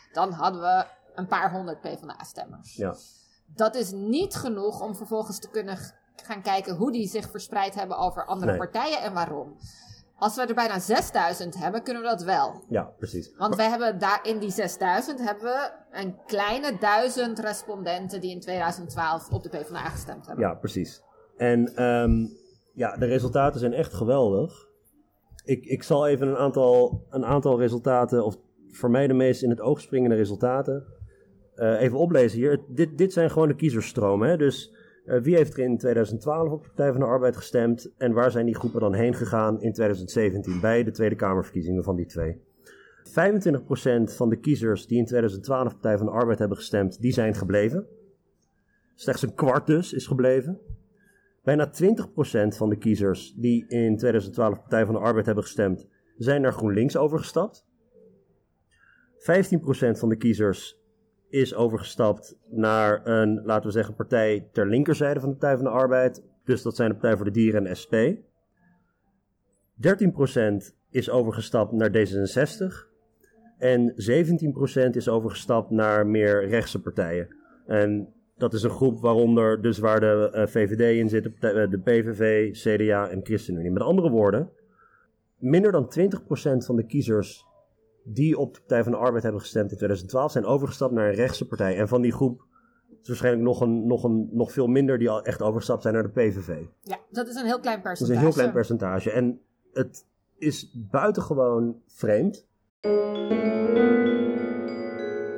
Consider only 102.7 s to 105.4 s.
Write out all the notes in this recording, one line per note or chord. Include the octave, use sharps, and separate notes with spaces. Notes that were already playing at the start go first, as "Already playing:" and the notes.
G#3 C#5
F4
A3
C#5
A#3
B3 F4
F4
C#5
C#5
G#4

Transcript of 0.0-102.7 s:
dan hadden we een paar honderd PvdA-stemmers. Ja. Dat is niet genoeg om vervolgens te kunnen gaan kijken hoe die zich verspreid hebben over andere partijen en waarom. Als we er bijna 6000 hebben, kunnen we dat wel. Ja, precies. Want wij hebben daar in die 6000 hebben we een kleine duizend respondenten die in 2012 op de PvdA gestemd hebben. Ja, precies. En um, ja, de resultaten zijn echt geweldig. Ik, ik zal even een aantal, een aantal resultaten, of voor mij de meest in het oog springende resultaten, uh, even oplezen hier. Dit, dit zijn gewoon de kiezerstromen. Hè? Dus uh, wie heeft er in 2012 op Partij van de Arbeid gestemd en waar zijn die groepen dan heen gegaan in 2017 bij de Tweede Kamerverkiezingen van die twee? 25% van de kiezers die in 2012 Partij van de Arbeid hebben gestemd, die zijn gebleven. Slechts een kwart dus is gebleven. Bijna 20% van de kiezers die in 2012 Partij van de Arbeid hebben gestemd, zijn naar GroenLinks overgestapt. 15% van de kiezers is overgestapt naar een, laten we zeggen, partij ter linkerzijde van de Partij van de Arbeid. Dus dat zijn de Partij voor de Dieren en SP. 13% is overgestapt naar D66. En 17% is overgestapt naar meer rechtse partijen. En dat is een groep waaronder dus waar de uh, eh, VVD in zit, de PVV, CDA en ChristenUnie. Met andere woorden, minder dan 20% van de kiezers die op de Partij van de Arbeid hebben gestemd in 2012 zijn overgestapt naar een rechtse partij. En van die groep is waarschijnlijk nog, een, nog, een, nog veel minder die al echt overgestapt zijn naar de PVV. Ja, dat is een heel klein percentage. Dat is een heel klein percentage. En het is buitengewoon vreemd